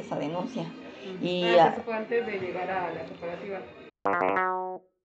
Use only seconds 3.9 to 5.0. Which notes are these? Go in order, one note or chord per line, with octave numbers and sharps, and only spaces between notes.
G2
F3
F#2
G2
F#3